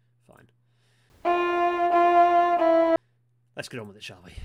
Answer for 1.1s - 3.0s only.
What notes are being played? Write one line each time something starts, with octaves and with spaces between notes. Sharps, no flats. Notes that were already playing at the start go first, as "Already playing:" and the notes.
F4
F4
E4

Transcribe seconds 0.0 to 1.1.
Fine.